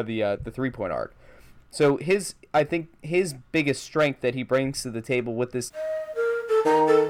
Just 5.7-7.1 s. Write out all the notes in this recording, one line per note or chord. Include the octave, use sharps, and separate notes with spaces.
D#5
A#4
A4
D#3 A#5
A4